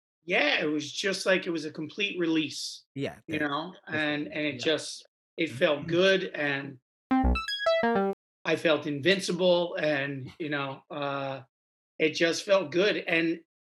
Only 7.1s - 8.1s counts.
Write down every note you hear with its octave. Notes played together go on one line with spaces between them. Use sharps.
C4
B1
E6
G#6
E5
A#3
G3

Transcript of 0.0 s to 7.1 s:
Yeah, it was just like it was a complete release. Yeah, You know, and and it yeah. just it felt good, and